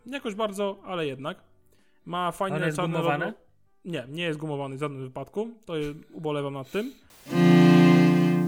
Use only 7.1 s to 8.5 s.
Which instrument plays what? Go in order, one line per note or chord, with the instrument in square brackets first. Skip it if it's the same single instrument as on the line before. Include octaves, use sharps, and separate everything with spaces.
[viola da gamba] D3 F3 C4